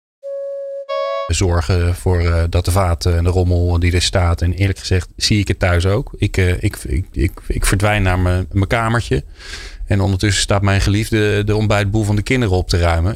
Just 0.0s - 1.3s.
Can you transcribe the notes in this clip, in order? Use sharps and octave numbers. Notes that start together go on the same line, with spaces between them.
C#5
C#5 D#5
E5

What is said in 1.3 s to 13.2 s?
zorgen voor eh, dat de vaat en de rommel die er staat. En eerlijk gezegd zie ik het thuis ook. Ik, ik, ik, ik, ik verdwijn naar mijn mijn kamertje. En ondertussen staat mijn geliefde de ontbijtboel van de kinderen op te ruimen.